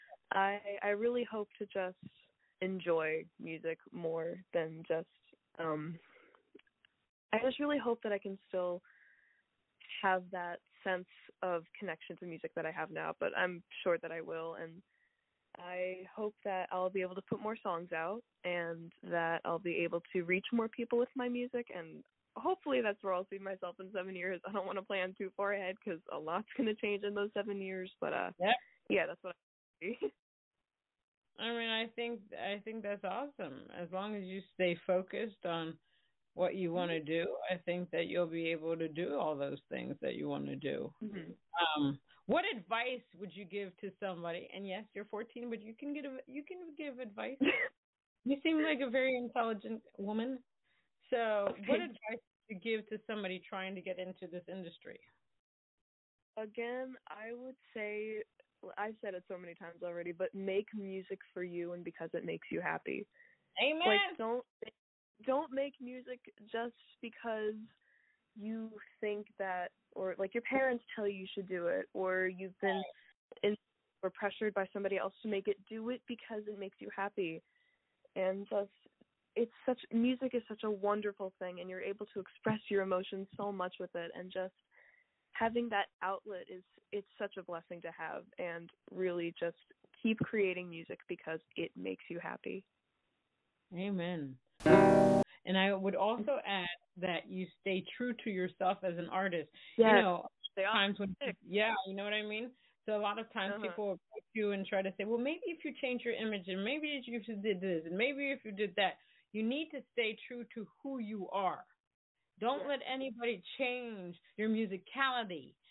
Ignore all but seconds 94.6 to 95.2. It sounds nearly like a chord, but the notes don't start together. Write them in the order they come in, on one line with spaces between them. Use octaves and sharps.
D#3 B2 G3